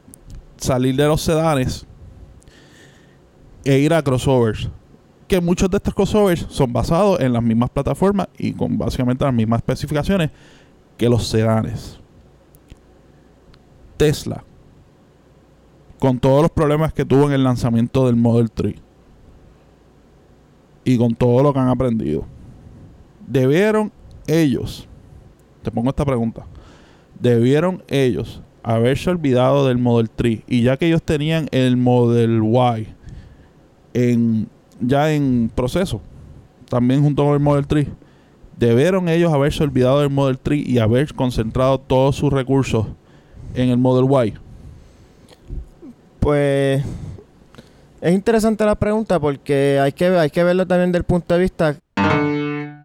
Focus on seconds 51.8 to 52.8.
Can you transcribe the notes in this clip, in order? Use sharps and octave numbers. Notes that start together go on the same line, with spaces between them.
G2
D#3
D3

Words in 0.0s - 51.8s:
salir de los sedanes e ir a crossovers. Que muchos de estos crossovers son basados en las mismas plataformas y con básicamente las mismas especificaciones que los sedanes. Tesla con todos los problemas que tuvo en el lanzamiento del Model 3 y con todo lo que han aprendido, debieron ellos, te pongo esta pregunta, debieron ellos haberse olvidado del Model 3 y ya que ellos tenían el Model Y en, ya en proceso, también junto con el Model 3, debieron ellos haberse olvidado del Model 3 y haber concentrado todos sus recursos en el Model Y. Pues es interesante la pregunta porque hay que, hay que verlo también del punto de vista